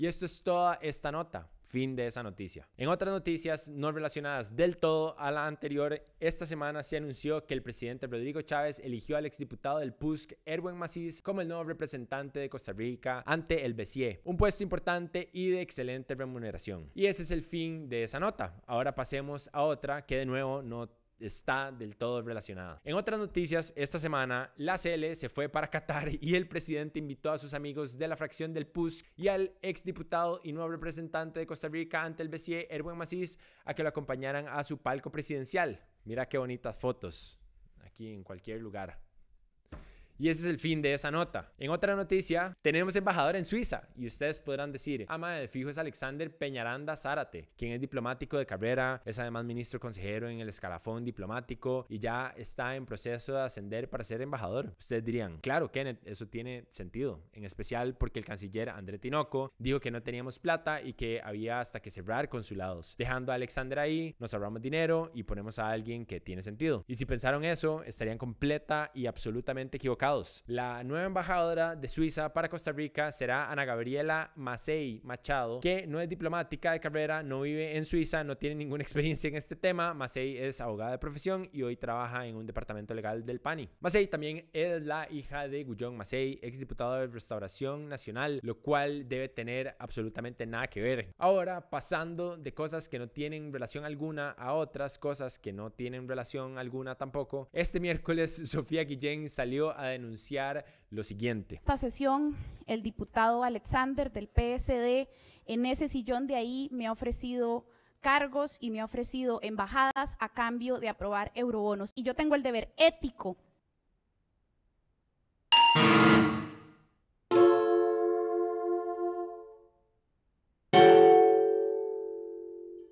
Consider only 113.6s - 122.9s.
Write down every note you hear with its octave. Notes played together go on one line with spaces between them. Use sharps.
A#5 F7
A2 D#3
F4 A4 C#5
F4 G4 A4 C#5 F#5 G5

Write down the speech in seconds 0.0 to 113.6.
Y esto es toda esta nota. Fin de esa noticia. En otras noticias no relacionadas del todo a la anterior, esta semana se anunció que el presidente Rodrigo Chávez eligió al exdiputado del PUSC, Erwin Macís, como el nuevo representante de Costa Rica ante el BCE. Un puesto importante y de excelente remuneración. Y ese es el fin de esa nota. Ahora pasemos a otra que de nuevo no está del todo relacionada. En otras noticias, esta semana la CL se fue para Qatar y el presidente invitó a sus amigos de la fracción del PUS y al exdiputado y nuevo representante de Costa Rica ante el BCE, Erwin Macís, a que lo acompañaran a su palco presidencial. Mira qué bonitas fotos aquí en cualquier lugar. Y ese es el fin de esa nota. En otra noticia, tenemos embajador en Suiza y ustedes podrán decir, ama de fijo es Alexander Peñaranda Zárate, quien es diplomático de carrera, es además ministro consejero en el escalafón diplomático y ya está en proceso de ascender para ser embajador. Ustedes dirían, claro, Kenneth, eso tiene sentido, en especial porque el canciller André Tinoco dijo que no teníamos plata y que había hasta que cerrar consulados. Dejando a Alexander ahí, nos ahorramos dinero y ponemos a alguien que tiene sentido. Y si pensaron eso, estarían completa y absolutamente equivocados la nueva embajadora de Suiza para Costa Rica será Ana Gabriela Macei Machado, que no es diplomática de carrera, no vive en Suiza, no tiene ninguna experiencia en este tema. Macei es abogada de profesión y hoy trabaja en un departamento legal del PANI. Macei también es la hija de Gullón Macei, exdiputado de Restauración Nacional, lo cual debe tener absolutamente nada que ver. Ahora, pasando de cosas que no tienen relación alguna a otras cosas que no tienen relación alguna tampoco, este miércoles Sofía Guillén salió a denunciar lo siguiente. Esta sesión, el diputado Alexander del PSD, en ese sillón de ahí me ha ofrecido cargos y me ha ofrecido embajadas a cambio de aprobar eurobonos. Y yo tengo el deber ético